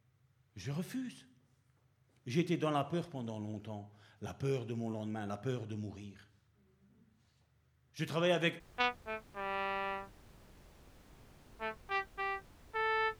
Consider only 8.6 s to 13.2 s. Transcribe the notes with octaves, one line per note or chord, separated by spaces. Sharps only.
B3
A3
G3
A3
G4
G4
A4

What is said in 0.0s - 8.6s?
Je refuse. Été dans la peur pendant longtemps. La peur de mon lendemain, la peur de mourir. Je travaillais avec,